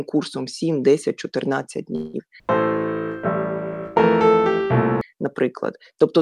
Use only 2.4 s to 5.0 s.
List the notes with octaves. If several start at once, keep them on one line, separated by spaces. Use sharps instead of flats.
A1 A2 E3 A3 C5
A1 A2 G3
F2 E3 A3 A#4
A4
G4
C2 A#2 A3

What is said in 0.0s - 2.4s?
курсом 7, 10, 14 днів,